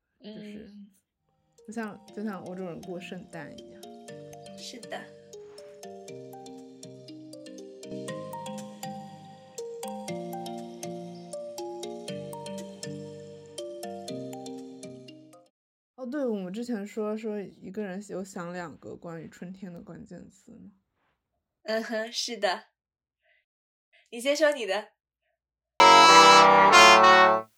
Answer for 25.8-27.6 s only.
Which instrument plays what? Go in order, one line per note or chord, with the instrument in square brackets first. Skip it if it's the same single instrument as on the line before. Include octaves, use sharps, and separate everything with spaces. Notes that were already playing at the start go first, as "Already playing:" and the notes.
Already playing: [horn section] F#2 C#3 F#3 A#3 E4
G2 E3 G3 A#3
A2 F#3 A3 F4
F#4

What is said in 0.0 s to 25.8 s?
就是就像就像欧洲人过圣诞一样。是的。哦，对，我们之前说说一个人有想两个关于春天的关键词吗？嗯哼，是的。你先说你的。